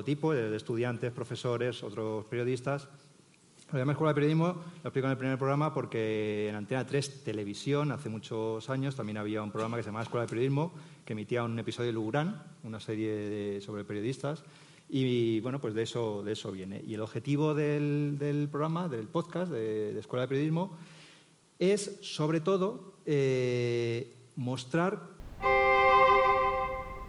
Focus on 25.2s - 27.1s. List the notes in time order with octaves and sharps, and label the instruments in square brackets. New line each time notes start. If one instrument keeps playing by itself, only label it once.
[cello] G4 C5